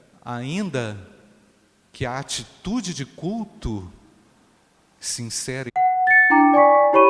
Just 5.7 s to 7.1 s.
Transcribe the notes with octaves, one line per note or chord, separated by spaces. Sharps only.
F#5
A6 C#7
D4 E4 G5 A#5 D6
D5 G#5 C#6 B6
E4 G4 C#5 B5 C#6 D#7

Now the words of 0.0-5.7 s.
ainda que a atitude de culto sincera